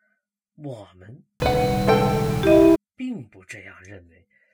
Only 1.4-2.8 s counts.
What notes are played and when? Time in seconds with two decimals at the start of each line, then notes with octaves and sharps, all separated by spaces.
1.42 D#1 C2 D#3 B4 F#5
1.87 G#3 A4 G5
2.43 E4 G4 D#5